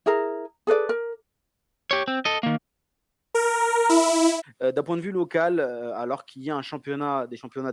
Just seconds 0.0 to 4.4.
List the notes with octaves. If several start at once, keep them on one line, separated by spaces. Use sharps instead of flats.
E4 G#4 A#4 A#5
G#4 A4 B4 D5
A#4
G4 C#5
C4
A4 D#5
D#3 A#3
A#4
E4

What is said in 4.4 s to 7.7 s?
euh, d'un point de vue local, euh, alors qu'il y a un championnat, des championnats